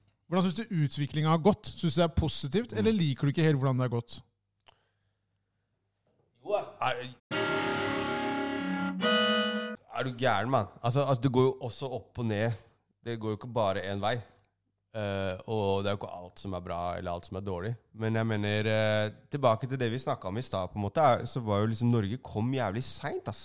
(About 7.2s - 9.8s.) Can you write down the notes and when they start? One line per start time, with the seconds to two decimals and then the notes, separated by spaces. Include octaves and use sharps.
7.32 C#4 D#4 F4 G4 D#5
8.59 F#3
9.00 G#3 A3 B4 D#5